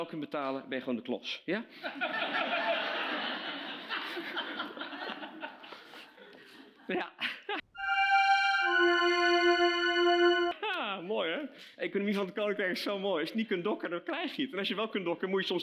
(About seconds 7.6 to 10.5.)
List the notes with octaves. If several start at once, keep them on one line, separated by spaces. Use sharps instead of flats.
G5 F6
F4 F#6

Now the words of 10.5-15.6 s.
mooi hè? Economie van het Koninkrijk is zo mooi. Als je niet kunt dokken, dan krijg je het. En als je wel kunt dokken, moet je soms